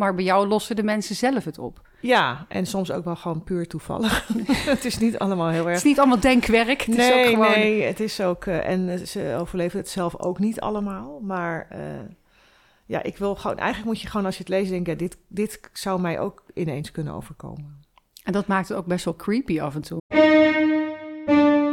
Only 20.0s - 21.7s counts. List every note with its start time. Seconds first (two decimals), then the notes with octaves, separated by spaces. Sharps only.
20.13 D#4
21.28 D4